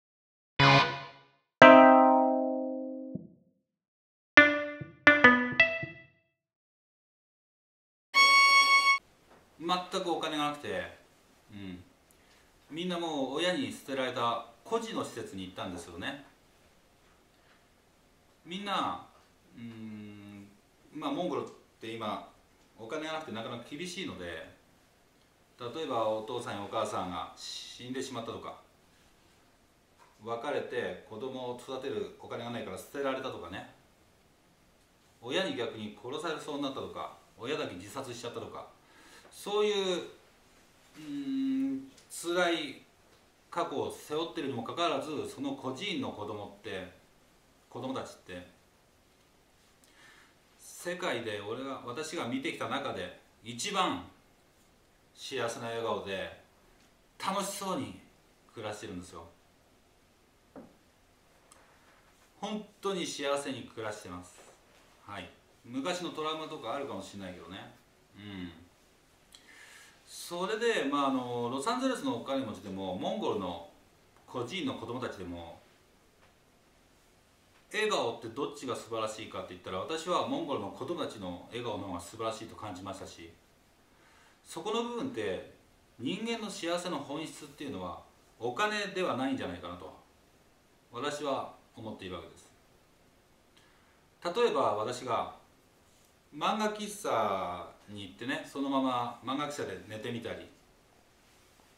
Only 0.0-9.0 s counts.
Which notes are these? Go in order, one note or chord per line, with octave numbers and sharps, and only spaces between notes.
C#3 F4 B4
C4 D#4 E5 G5
D4
D4
B3
E5
C#6 F7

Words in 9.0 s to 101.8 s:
全くお金がなくて、うん、みんなもう親に捨てられた孤児の施設に行ったんですよね。みんなうんまあモンゴルって今お金がなくてなかなか厳しいので例えばお父さんやお母さんが死んでしまったとか別れて子供を育てるお金がないから捨てられたとかね。親に逆に殺されそうになったとか親だけ自殺しちゃったとか。そういううん辛い過去を背負ってるにもかかわらずその孤児院の子供って子供たちって世界で俺が私が見てきた中で一番幸せな笑顔で楽しそうに暮らしてるんですよ。本当に幸せに暮らしてます。はい。昔のトラウマとかあるかもしれないけどね。うん。それで、まあ、あのロサンゼルスのお金持ちでもモンゴルの孤児院の子供たちでも笑顔ってどっちが素晴らしいかって言ったら私はモンゴルの子供たちの笑顔の方が素晴らしいと感じましたしそこの部分って人間の幸せの本質っていうのはお金ではないんじゃないかなと私は思っているわけです。例えば私が漫画喫茶に行ってねそのまま漫画喫茶で寝てみたり。